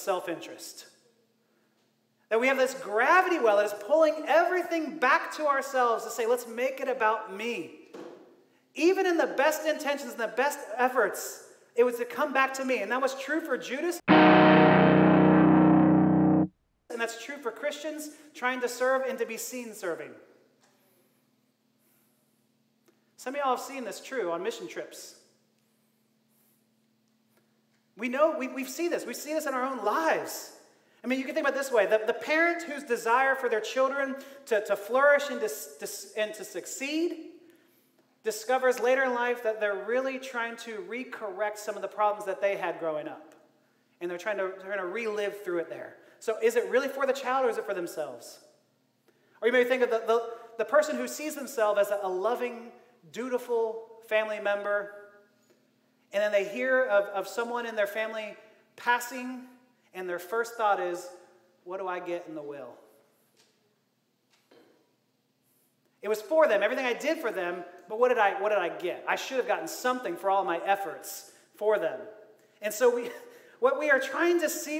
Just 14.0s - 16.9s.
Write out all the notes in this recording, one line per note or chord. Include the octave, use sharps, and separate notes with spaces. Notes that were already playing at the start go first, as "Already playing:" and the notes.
F#2 D#3 D#4 F#4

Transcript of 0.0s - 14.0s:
self interest. That we have this gravity well that is pulling everything back to ourselves to say, let's make it about me. Even in the best intentions and the best efforts, it was to come back to me. And that was true for Judas,